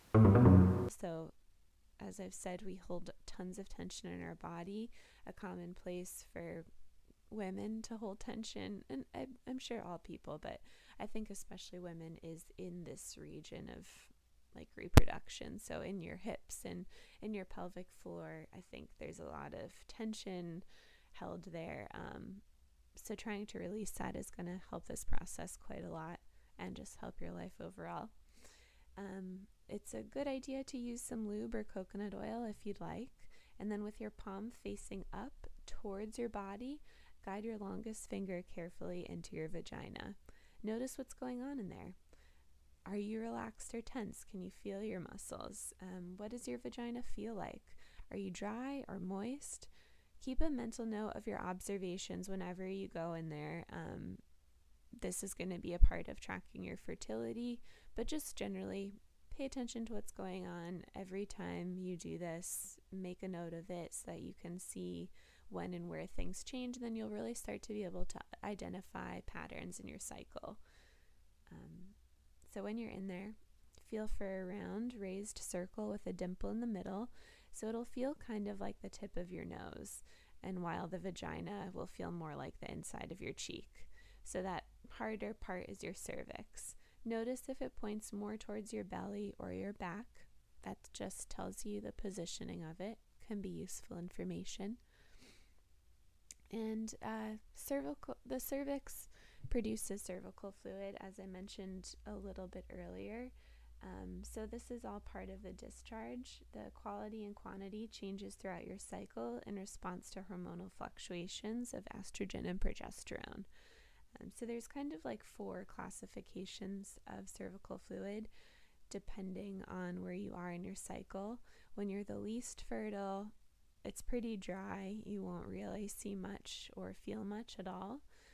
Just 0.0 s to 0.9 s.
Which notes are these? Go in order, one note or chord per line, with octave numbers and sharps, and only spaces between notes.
A2
G2
B2
F#2